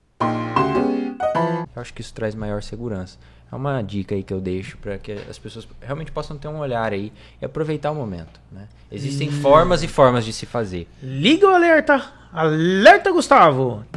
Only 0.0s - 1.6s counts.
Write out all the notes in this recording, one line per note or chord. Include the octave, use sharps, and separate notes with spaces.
A#1 A#2 D#4 G5 C6
D2 C#3 F#4 G4 C6 E7
G#3 B3 C#4 G4
D#5 F#5
E3 F3 B5